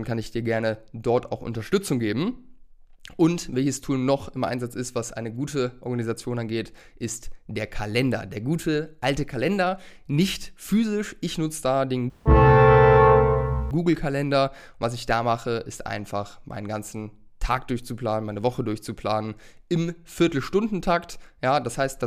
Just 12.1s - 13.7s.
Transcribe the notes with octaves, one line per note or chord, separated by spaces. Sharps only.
C2 A#2 A3 C4 A#4